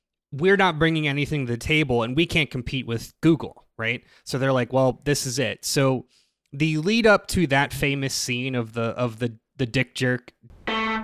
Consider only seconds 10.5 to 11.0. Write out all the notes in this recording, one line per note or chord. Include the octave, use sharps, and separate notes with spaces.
A3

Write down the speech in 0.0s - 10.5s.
we're not bringing anything to the table and we can't compete with Google, right? So they're like, well, this is it. So the lead up to that famous scene of the of the the dick jerk